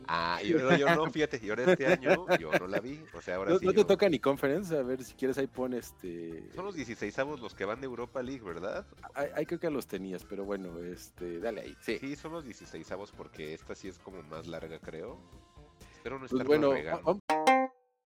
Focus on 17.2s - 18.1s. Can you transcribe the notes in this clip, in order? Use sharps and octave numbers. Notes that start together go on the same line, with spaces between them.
D#3
C4